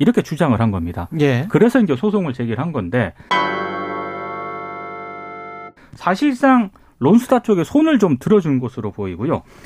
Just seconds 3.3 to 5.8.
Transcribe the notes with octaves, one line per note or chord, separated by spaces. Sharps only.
G1 G2 F#3 A4 F5 B5 C#6 G6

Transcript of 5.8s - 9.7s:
사실상 론스타 쪽에 손을 좀 들어준 것으로 보이고요.